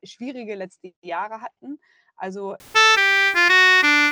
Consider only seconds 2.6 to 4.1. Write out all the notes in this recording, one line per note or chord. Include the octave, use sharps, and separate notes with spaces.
A4
G4
F4
F#4
D4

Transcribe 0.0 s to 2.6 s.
schwierige letzte Jahre hatten. Also